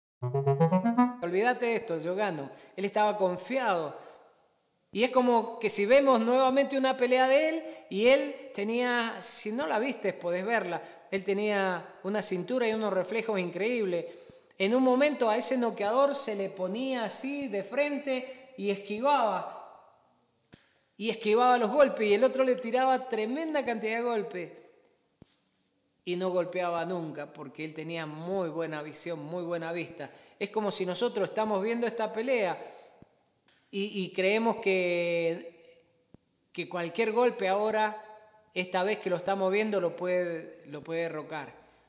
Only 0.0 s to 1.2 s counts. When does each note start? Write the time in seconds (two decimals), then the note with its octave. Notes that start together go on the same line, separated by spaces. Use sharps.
0.23 B2
0.34 C#3
0.46 C#3
0.60 E3
0.72 F#3
0.84 A#3
0.97 B3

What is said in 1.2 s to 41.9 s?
olvídate de esto, yo gano. Él estaba confiado. Y es como que si vemos nuevamente una pelea de él, y él tenía, si no la viste, podés verla, él tenía una cintura y unos reflejos increíbles. En un momento a ese noqueador se le ponía así de frente y esquivaba y esquivaba los golpes y el otro le tiraba tremenda cantidad de golpes y no golpeaba nunca porque él tenía muy buena visión, muy buena vista. Es como si nosotros estamos viendo esta pelea y, creemos que, que cualquier golpe ahora, esta vez que lo estamos viendo, lo puede, lo puede derrocar.